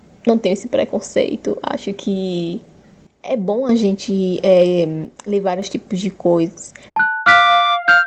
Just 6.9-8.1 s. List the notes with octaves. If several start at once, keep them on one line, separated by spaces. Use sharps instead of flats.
A5 F#6
F5 D6 F6 F#6 B6
F6 G6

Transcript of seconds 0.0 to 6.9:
não tenho esse preconceito. Acho que é bom a gente é, ler vários tipos de coisas,